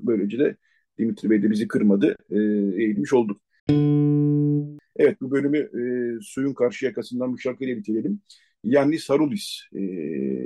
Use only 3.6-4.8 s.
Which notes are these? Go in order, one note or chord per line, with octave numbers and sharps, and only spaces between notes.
D3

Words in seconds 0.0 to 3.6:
Böylece de Dimitri Bey de bizi kırmadı, e, eğilmiş olduk.